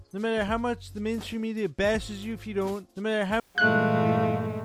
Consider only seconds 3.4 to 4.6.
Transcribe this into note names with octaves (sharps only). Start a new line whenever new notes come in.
G2 A#2 E3 G#3 A3 F5 F#6